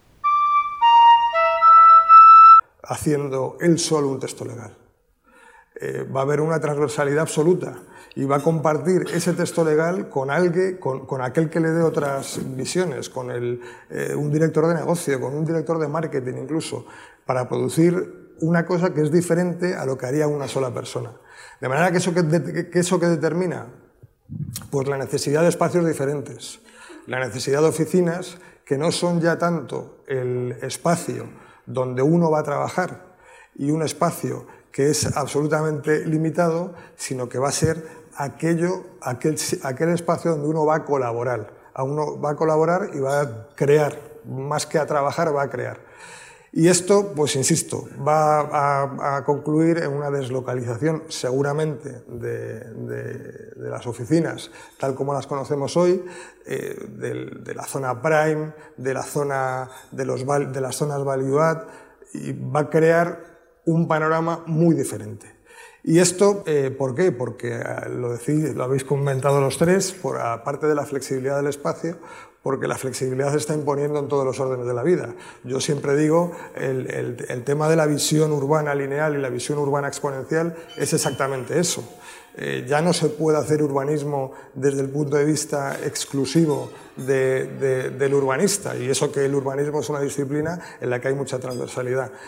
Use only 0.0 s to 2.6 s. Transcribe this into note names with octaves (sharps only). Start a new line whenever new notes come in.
D6
A#5
E5
E6
E6